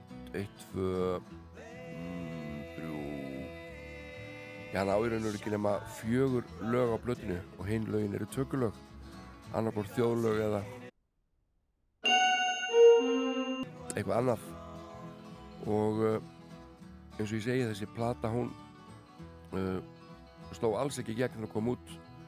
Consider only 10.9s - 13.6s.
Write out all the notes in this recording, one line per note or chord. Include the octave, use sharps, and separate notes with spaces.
F#5 F7
A#4
C4